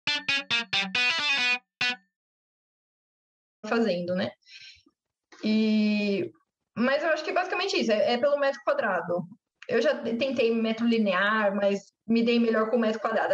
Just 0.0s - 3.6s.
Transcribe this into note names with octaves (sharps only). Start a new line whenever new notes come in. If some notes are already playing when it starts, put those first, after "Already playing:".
D4
C#4
A#3
G3
B3
E4
D4
C#4
B3
B3